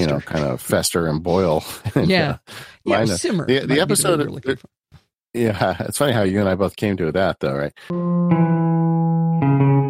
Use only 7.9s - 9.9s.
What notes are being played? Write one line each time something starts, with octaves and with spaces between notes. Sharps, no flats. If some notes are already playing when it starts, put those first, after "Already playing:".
Already playing: F3
E3
C#3
C#3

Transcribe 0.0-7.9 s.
you know, kind of fester and boil. And, yeah. uh, yeah. simmer. the- the episode- word we're looking for. Yeah, it's funny how you and I both came to that, though, right?